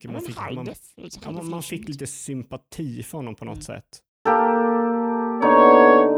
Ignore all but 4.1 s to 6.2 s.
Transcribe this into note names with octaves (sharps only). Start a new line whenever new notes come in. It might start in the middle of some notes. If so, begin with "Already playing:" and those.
A#3 G4 A4
D3 B3 D#4 C#5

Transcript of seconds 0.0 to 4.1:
Ja, Man fick, man. Liksom, ja, man, man fick lite sympati för honom på något Mm. sätt.